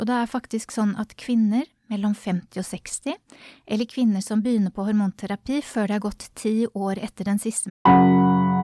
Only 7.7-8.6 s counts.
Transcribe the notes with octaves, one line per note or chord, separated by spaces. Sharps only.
F#2 C#3 F#3 F#5 B5